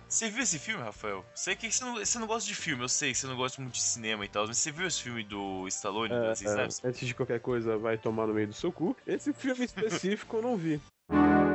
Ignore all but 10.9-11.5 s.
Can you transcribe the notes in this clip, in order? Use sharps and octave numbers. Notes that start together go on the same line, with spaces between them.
E2 D3 G#3 D4 F#4